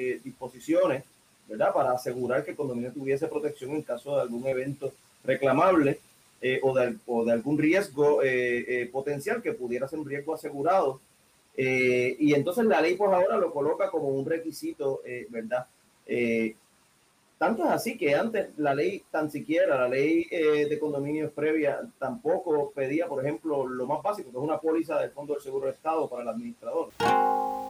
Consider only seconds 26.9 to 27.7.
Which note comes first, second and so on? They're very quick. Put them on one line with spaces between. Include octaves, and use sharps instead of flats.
A#4 G#3 F#4 C4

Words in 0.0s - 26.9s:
disposiciones, ¿verdad? Para asegurar que el condominio tuviese protección en caso de algún evento reclamable eh, o, de, o, de, algún riesgo eh, eh, potencial que pudiera ser un riesgo asegurado. y entonces la ley pues ahora lo coloca como un requisito, ¿verdad? tanto es así que antes la ley, tan siquiera la ley de condominios previa, tampoco pedía, por ejemplo, lo más básico, que es una póliza del Fondo del Seguro de Estado para el administrador.